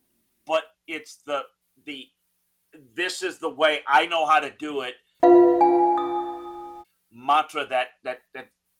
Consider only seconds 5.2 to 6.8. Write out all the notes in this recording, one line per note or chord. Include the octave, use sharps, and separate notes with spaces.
F4 B4 F5
G#5
D#6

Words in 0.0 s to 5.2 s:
but it's the the this is the way I know how to do it